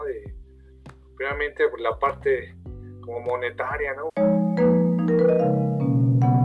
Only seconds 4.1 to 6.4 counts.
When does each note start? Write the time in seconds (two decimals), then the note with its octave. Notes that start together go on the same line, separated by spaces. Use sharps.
4.17 F3 G#3 D#4 C#5
4.57 F3 A#3 D#4 B4
4.99 F3 A#3 D#4
5.08 A#4
5.19 B4
5.29 D#5
5.39 C#3 G#3 D#4 F5
5.80 B2 A#3 C#4
6.21 C#3 F#3 B3 F#5